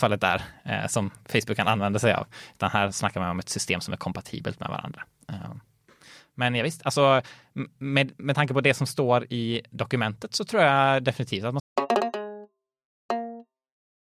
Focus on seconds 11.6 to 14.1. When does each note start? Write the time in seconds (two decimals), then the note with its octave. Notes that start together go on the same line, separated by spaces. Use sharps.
11.78 C#3 C#4
11.90 A#3
11.96 G#3
12.02 A#3
12.14 G#3
13.10 A#3